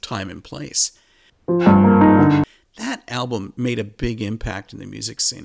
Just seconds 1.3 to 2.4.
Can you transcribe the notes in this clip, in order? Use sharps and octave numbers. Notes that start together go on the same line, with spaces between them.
F3
G2
A#3
D#4
D3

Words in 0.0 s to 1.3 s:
Time and Place.